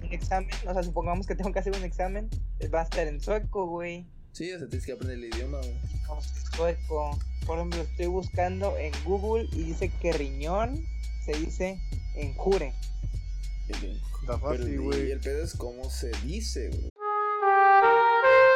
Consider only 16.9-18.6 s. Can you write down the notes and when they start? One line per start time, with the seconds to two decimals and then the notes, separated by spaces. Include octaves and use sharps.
16.99 G#4
17.41 G4
17.82 A#4
18.23 C5